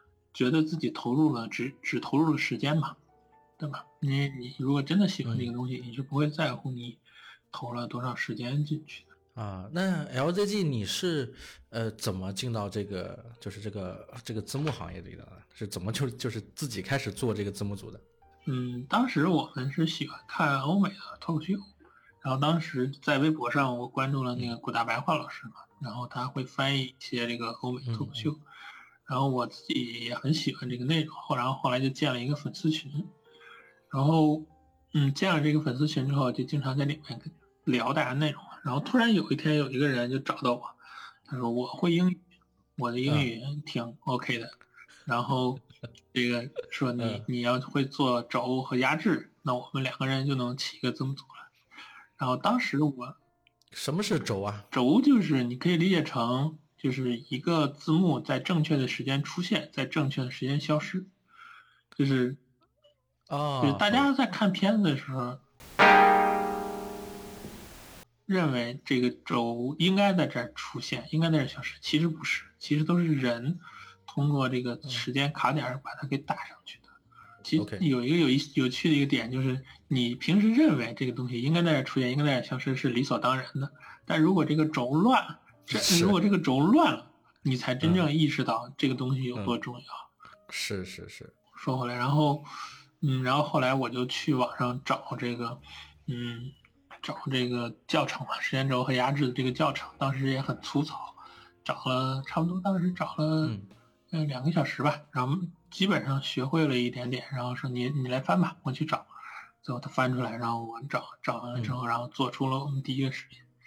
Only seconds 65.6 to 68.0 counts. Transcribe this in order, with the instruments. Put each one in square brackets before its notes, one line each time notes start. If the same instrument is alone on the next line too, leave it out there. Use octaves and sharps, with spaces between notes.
[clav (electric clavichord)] G3 G#3 A#3 D#4 G4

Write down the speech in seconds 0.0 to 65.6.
觉得自己投入了，只只投入了时间嘛。对吧？你你如果真的喜欢这个东西，你是不会在乎你投了多少时间进去的啊。那 LZG 你是 呃怎么进到这个就是这个这个字幕行业里的？是怎么就就是自己开始做这个字幕组的？嗯，当时我们是喜欢看欧美的脱口秀，然后当时在微博上我关注了那个古大白话老师嘛，然后他会翻译一些这个欧美脱口秀，然后我自己也很喜欢这个内容，后然后后来就建了一个粉丝群。然后，嗯，建了这个粉丝群之后，就经常在里面聊大家内容。然后突然有一天，有一个人就找到我，他说我会英语，我的英语挺 OK 的。然后这个说你你要会做轴和压制，那我们两个人就能起一个字幕组了。然后当时我，什么是轴啊？轴就是你可以理解成就是一个字幕在正确的时间出现，在正确的时间消失，就是。啊，就是大家在看片子的时候，